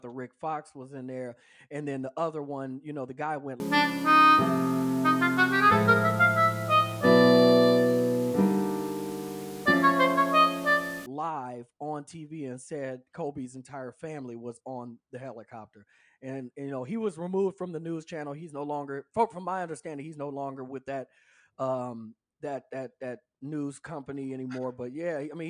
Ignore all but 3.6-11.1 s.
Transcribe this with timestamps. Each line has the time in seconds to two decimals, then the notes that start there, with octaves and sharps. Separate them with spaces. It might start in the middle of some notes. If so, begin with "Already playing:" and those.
Already playing: C#3 F3 G#3
3.72 D4
4.06 D#4
4.38 C3 F3 A3
5.05 D#4
5.21 F4
5.37 F#4
5.52 G4
5.61 G#4
5.71 A2 F3 G#3 A4
5.87 A#4
6.04 E5
6.20 F5
6.37 E5
6.69 D#5
7.03 B2 F#3 B3 E4 D5
8.34 D3 G3 A#3 D#4
9.66 F3 A3 C#4 F4 D5
9.83 C#5
9.99 C5
10.17 C#5
10.33 D#5
10.66 D5